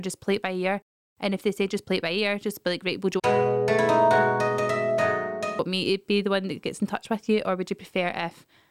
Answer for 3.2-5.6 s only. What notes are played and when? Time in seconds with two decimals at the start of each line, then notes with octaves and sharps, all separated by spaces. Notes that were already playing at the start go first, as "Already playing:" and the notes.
3.24 B2 G#3 B3
3.68 A3
3.78 E4
3.89 D#4
4.11 B2 G#3 F#4
4.40 D#5
4.58 D#5
4.69 E5
4.98 G#2 F#3 A3 D#5
5.42 D#5